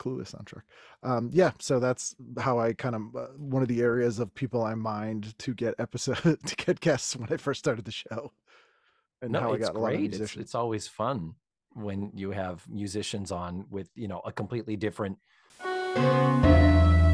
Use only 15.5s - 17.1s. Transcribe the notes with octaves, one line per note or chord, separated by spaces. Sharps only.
F#4
C#3 B3 C5
E2 F#3 D4 F4 C5 E5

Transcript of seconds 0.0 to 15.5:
Clueless soundtrack. Um, yeah, so that's how I kind of uh, one of the areas of people I mined to get episode to get guests when I first started the show, and no, how I it's got a lot of great. It's, it's always fun when you have musicians on with you know a completely different